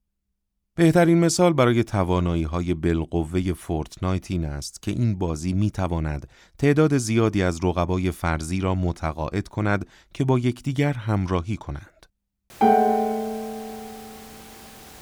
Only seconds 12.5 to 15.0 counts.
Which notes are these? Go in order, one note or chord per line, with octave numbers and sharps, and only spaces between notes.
G#3 A3 F#5 G5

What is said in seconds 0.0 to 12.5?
بهترین مثال برای توانایی های بالقوه فورتنایت این است که این بازی می تواند تعداد زیادی از رقبای فرضی را متقاعد کند که با یکدیگر همراهی کنند.